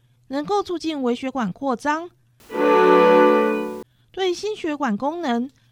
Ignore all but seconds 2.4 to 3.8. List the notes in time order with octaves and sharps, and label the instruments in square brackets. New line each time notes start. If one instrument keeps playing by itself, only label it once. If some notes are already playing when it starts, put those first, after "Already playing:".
[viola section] F#3 A3 D4 B4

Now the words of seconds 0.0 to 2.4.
能够促进微血管扩张，